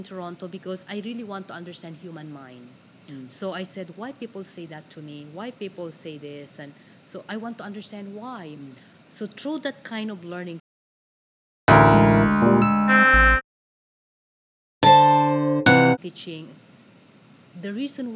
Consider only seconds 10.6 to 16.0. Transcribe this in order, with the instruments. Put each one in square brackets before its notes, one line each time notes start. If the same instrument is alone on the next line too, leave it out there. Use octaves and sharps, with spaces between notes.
[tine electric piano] A1 E4 A#4 [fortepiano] D2
[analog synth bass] G#3
[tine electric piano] A#2 G3
E6
[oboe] C4
[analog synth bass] A1
[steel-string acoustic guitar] D3 C5 [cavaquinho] A5
[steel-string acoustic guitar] F2 C3 E3 [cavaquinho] F#5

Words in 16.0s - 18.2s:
teaching, the reason